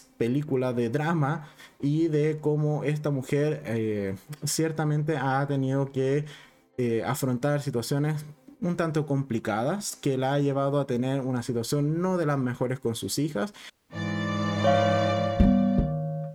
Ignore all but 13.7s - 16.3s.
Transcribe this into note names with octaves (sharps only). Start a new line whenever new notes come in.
G#2 E3 D5
C#5 F5
G3 B3
D#3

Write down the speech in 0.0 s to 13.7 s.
película de drama y de cómo esta mujer eh, ciertamente ha tenido que eh, afrontar situaciones un tanto complicadas que la ha llevado a tener una situación no de las mejores con sus hijas